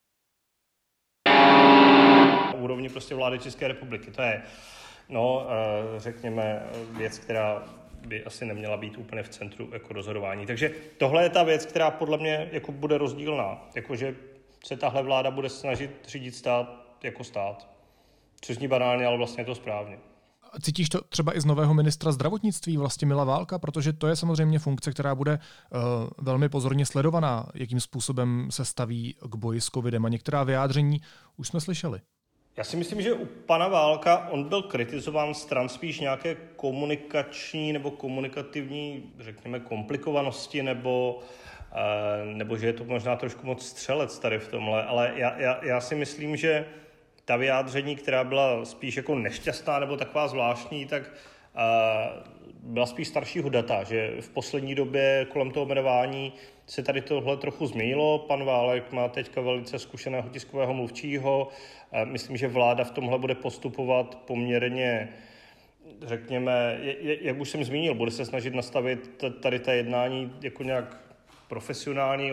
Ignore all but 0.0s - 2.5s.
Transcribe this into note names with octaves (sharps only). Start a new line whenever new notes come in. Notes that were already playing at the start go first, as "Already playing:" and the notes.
G2 C#3